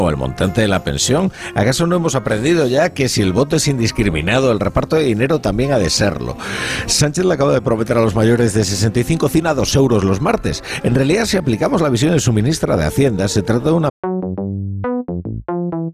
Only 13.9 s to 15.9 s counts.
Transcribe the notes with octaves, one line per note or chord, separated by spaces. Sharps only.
F#3
F#2
G2
B3
F2
A1
F3
E3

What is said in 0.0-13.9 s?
¿O el montante de la pensión? ¿Acaso no hemos aprendido ya que si el voto es indiscriminado, el reparto de dinero también ha de serlo? Sánchez le acaba de prometer a los mayores de 65 cina 2 euros los martes. En realidad, si aplicamos la visión de su ministra de Hacienda, se trata de una